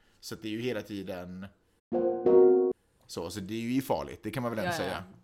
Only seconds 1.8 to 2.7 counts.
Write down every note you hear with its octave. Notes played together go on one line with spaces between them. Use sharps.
A#3 F4 C5 F#5
C4 F#4 A#4 D#5 F#5